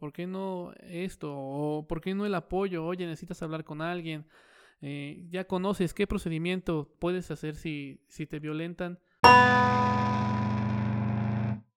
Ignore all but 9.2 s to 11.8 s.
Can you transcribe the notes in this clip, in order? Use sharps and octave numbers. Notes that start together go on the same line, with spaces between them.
A#2 G#3 B3 B5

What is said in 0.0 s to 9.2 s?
¿Por qué no esto? ¿O por qué no el apoyo? Oye, necesitas hablar con alguien. Eh, ya conoces qué procedimiento puedes hacer si, si te violentan